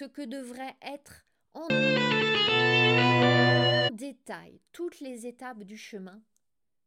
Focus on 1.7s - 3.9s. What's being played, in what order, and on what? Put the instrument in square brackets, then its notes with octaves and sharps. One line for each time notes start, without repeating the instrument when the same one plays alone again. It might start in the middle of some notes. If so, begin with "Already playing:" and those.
Already playing: [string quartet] D3 A3 D4 F4 [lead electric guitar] C5
[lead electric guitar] B4
A4
A4
G#4
[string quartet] B2 B3 F4 [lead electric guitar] A4
[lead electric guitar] B4
D5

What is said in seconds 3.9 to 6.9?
détail toutes les étapes du chemin